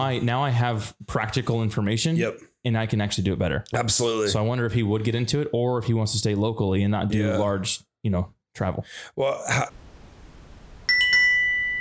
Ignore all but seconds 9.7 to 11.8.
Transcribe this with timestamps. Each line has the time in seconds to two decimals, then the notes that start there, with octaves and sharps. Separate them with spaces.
10.89 B6
11.01 F#7
11.13 B6